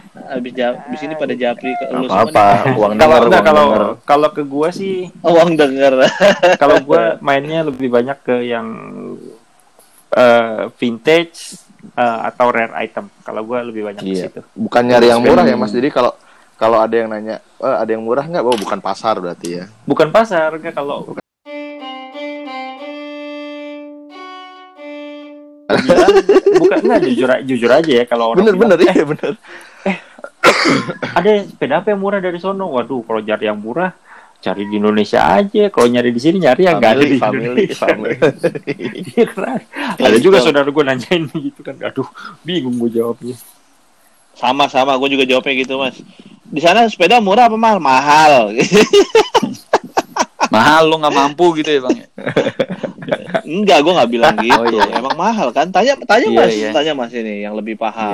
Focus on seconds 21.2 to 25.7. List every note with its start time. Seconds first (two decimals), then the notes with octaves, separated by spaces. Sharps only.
21.46 D4
21.80 C4
22.12 D4
22.46 C4
22.78 D4
24.10 F#4
24.77 D4